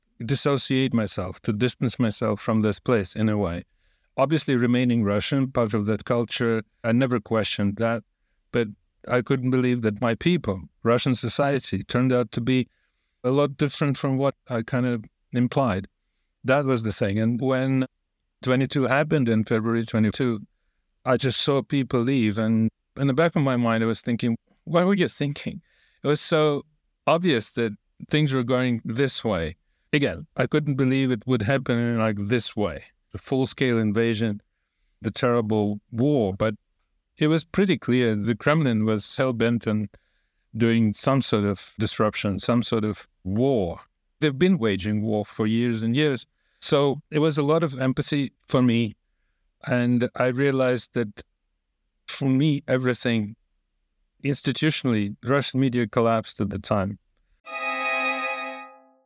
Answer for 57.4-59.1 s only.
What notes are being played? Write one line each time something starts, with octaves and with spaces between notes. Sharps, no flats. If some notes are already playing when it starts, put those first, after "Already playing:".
C4 E5 G#5 D#6 A#6 C#7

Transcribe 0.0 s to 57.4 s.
dissociate myself, to distance myself from this place in a way. Obviously, remaining Russian, part of that culture, I never questioned that. But I couldn't believe that my people, Russian society, turned out to be a lot different from what I kind of implied. That was the thing. And when 22 happened in February 22, I just saw people leave. And in the back of my mind, I was thinking, what were you thinking? It was so obvious that things were going this way. Again, I couldn't believe it would happen in like this way the full scale invasion, the terrible war. But it was pretty clear the Kremlin was hell bent on doing some sort of disruption, some sort of war. They've been waging war for years and years. So it was a lot of empathy for me. And I realized that for me, everything institutionally, Russian media collapsed at the time,